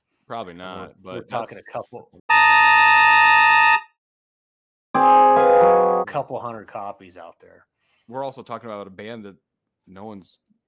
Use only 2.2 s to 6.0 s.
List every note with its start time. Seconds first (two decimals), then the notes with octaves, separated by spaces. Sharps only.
2.30 A5 A#5 D#6
4.94 C4 G#4 D5
5.36 B4 D#5 F5 G#5
5.61 F#3